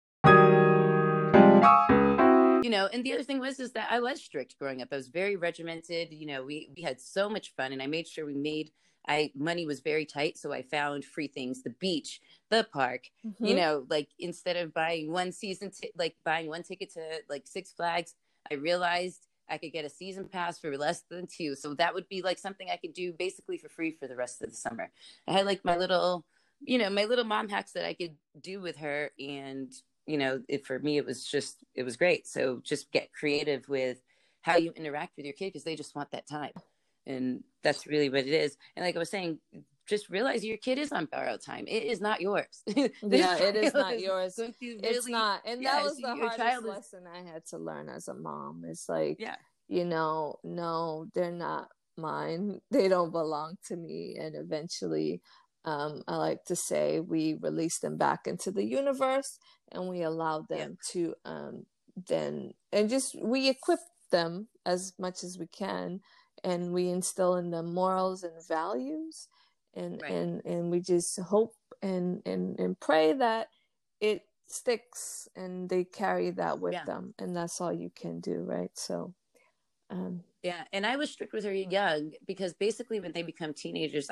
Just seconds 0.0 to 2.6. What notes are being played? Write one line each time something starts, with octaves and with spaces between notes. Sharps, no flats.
D#3 F#3 G3 D#6 G#6
C3 F3 G3 G#3
F5 G#5 C#6 D#6 E6
C#2
C4 E4 F#4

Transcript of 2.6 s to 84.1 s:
you know and the other thing was is that i was strict growing up. I was very regimented. You know we we had so much fun and i made sure we made i money was very tight so i found free things the beach the park mm-hmm. you know like instead of buying one season t- like buying one ticket to like six flags i realized i could get a season pass for less than two. So that would be like something i could do basically for free for the rest of the summer. I had like my little you know my little mom hacks that i could do with her and you know, it, for me, it was just, it was great. So just get creative with how you interact with your kid because they just want that time. and that's really what it is. And like i was saying just realize your kid is on borrowed time. It is not yours. Yeah it is not yours. really, it's not and yeah, that was the hardest lesson i had to learn as a mom. It's like yeah. you know no they're not mine. They don't belong to me. And eventually um, I like to say we release them back into the universe and we allow them yeah. to um, then and just we equip them as much as we can and we instill in them morals and values and right. and and we just hope and and and pray that it sticks and they carry that with yeah. them and that's all you can do right so um yeah, and I was strict with her young because basically when they become teenagers,